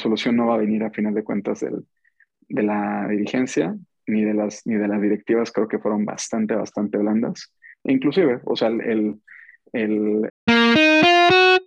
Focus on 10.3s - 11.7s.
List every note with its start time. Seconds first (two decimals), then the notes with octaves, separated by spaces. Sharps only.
10.48 A#3
10.76 D#4
11.03 F4
11.30 F#4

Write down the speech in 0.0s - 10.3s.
solución no va a venir a final de cuentas del, de la dirigencia ni de, las, ni de las directivas, creo que fueron bastante, bastante blandas. Inclusive, o sea, el, el,